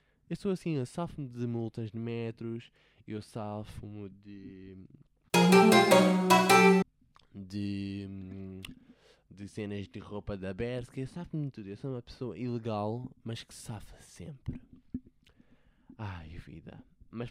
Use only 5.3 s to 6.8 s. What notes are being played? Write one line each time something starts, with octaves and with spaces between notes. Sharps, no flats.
F3 G#4 A#4
F#3 G4 A4
A3
F4 G4
G#3
F#3 C#4 D#4
E4 F#4
G4 A4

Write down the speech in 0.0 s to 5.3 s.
Eu sou assim, eu safo-me de multas de metros, eu safo-me de.